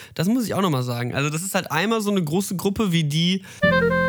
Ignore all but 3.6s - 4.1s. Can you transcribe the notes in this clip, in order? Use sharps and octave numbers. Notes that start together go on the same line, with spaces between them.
F1 D5
C5
A#4
C5